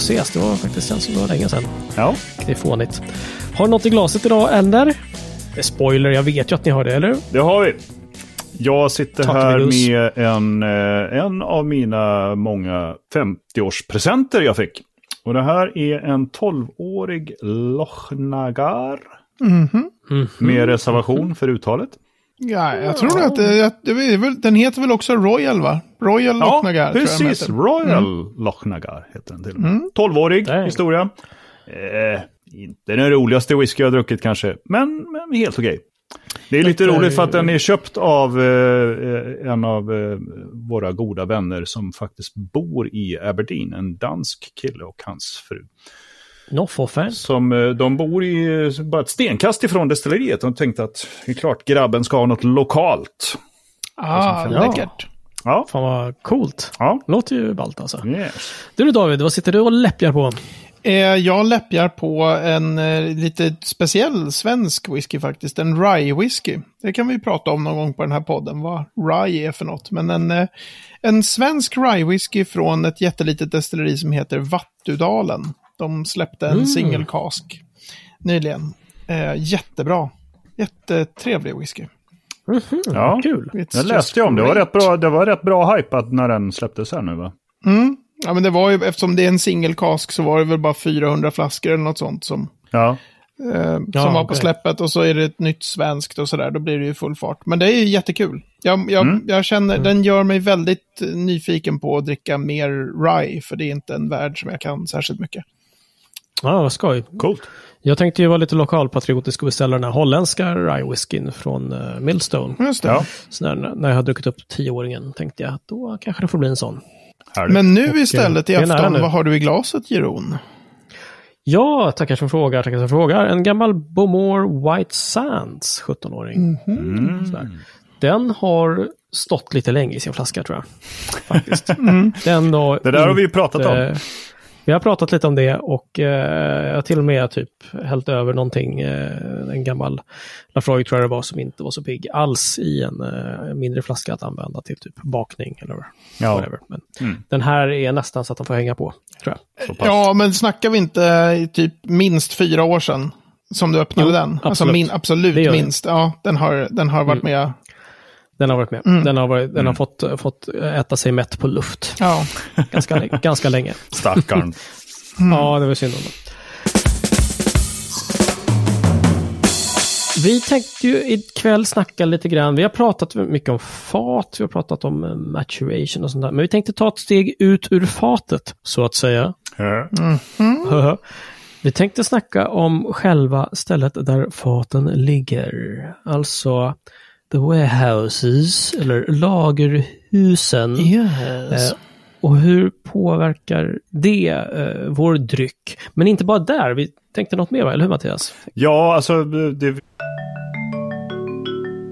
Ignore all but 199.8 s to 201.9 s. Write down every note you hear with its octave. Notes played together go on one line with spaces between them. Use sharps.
D3 E5
F#3
D3
A3
A2 D5
F#3
A2 F#4
C4
E4 F#4
F#3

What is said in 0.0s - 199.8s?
ses. Det var faktiskt känns som det var länge sedan. Ja. Det är fånigt. Har ni något i glaset idag, eller? Det är spoiler, jag vet ju att ni har det, eller? Det har vi. Jag sitter Tack, här med en, eh, en av mina många 50-årspresenter jag fick. Och det här är en 12-årig Lochnagar. Mhm. Med reservation för uttalet. Ja, jag tror att det, att det är väl, den heter väl också Royal, va? Royal Ja, Lochnagar. tror jag den precis. Royal Lochnagar heter den till och med. 12-årig Dang. historia. Eh, inte den roligaste whisky jag har druckit kanske, men, men helt okej. Det är lite roligt för att den är köpt av eh, en av eh, våra goda vänner som faktiskt bor i Aberdeen. En dansk kille och hans fru. No for fan. Som, eh, de bor i eh, bara ett stenkast ifrån destilleriet. och tänkte att det är klart grabben ska ha något lokalt. Ah, Ja. läckert. Ja, Fan vad coolt. ja. Låter ju ballt alltså. Yes. Du David, vad sitter du och läppjar på? Eh, jag läppjar på en eh, lite speciell svensk whisky faktiskt. En rye whisky. Det kan vi prata om någon gång på den här podden, vad rye är för något. Men en, eh, en svensk rye whisky från ett jättelitet destilleri som heter Vattudalen. De släppte en Mm. single cask nyligen. Jättebra. Jättetrevlig whisky. Ja. Kul. It's Jag läste ju om det. Det var rätt bra, det var rätt bra hypat när den släpptes här nu va? Mm. Ja, men det var ju, eftersom det är en single cask så var det väl bara 400 flaskor eller något sånt som, Ja. eh, Ja, som var på okej. släppet. Och så är det ett nytt svenskt och sådär, då blir det ju full fart. Men det är ju jättekul. Jag, jag, Mm. jag känner, den gör mig väldigt eh, nyfiken på att dricka mer rye, för det är inte en värld som jag kan särskilt mycket. Ja, vad skoj. Coolt. Jag tänkte ju vara lite lokalpatriotisk och beställa den här holländska rye whiskyn från uh, Millstone. Just det. Ja, Så när, när jag har druckit upp tioåringen tänkte jag att då kanske det får bli en sån. Härligt. Men nu istället i afton, vad har du i glaset, Jeroen? Ja, tackar som frågar, tackar som frågar. En gammal Bowmore White Sands 17-åring. Mm. Sådär. Den har stått lite länge i sin flaska tror jag. Faktiskt. Den då Det där har vi ju pratat om. Vi har pratat lite om det och eh, jag har till och med typ hällt över någonting, eh, en gammal Lafroig tror jag det var, som inte var så pigg alls i en eh, mindre flaska att använda till typ bakning eller Ja. whatever. Men Mm. Den här är nästan så att den får hänga på, tror jag. Ja, men snackar vi inte typ minst fyra år sedan som du öppnade Jo, den? Alltså absolut. min, absolut minst. Ja, den har, den har varit med. Den har varit med. Den har, varit, den har fått, fått äta sig mätt på luft Ja. ganska, ganska länge. Stackarn. Ja, det var synd om det. Vi tänkte ju ikväll snacka lite grann. Vi har pratat mycket om fat, vi har pratat om eh, maturation och sånt där. Men vi tänkte ta ett steg ut ur fatet, så att säga. Ja. Vi tänkte snacka om själva stället där faten ligger. Alltså the warehouses, eller lagerhusen. Yes. Eh, och hur påverkar det eh, vår dryck? Men inte bara där, vi tänkte något mer, eller hur Mattias? ja, alltså det,